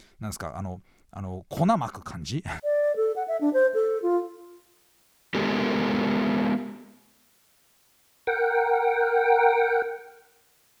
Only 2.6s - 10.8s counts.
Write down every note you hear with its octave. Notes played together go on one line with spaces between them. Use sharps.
D5
A4
F#5
E5
D4
C5
A4
F4
G#3 B3 G4 A4 A#4
A#4 F#5 G5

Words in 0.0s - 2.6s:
なんですかあのあの粉まく感じ？